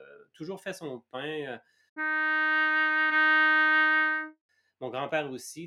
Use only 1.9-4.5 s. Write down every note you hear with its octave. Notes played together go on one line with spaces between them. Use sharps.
D#4
D#4